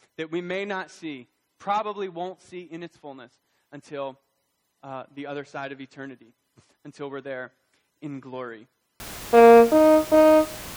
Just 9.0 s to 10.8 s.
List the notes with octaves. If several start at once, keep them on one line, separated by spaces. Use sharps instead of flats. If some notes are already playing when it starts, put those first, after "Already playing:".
A#3
D#4
D#4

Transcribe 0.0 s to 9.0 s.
that we may not see, probably won't see in its fullness until uh, the other side of eternity, until we're there in glory.